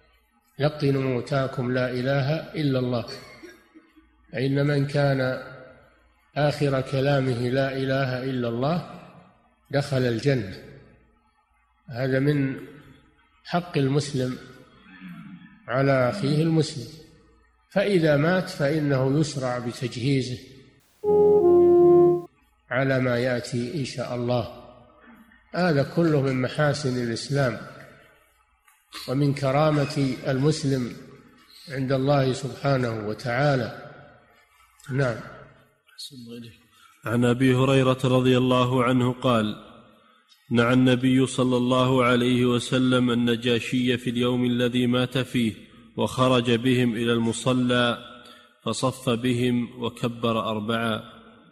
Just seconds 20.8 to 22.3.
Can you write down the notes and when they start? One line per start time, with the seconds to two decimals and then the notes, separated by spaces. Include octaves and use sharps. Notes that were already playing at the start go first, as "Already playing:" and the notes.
21.04 F2 D#3 F#3 G#4
21.40 F#2 D3 F#3 F4
21.77 F2 D#3 F#3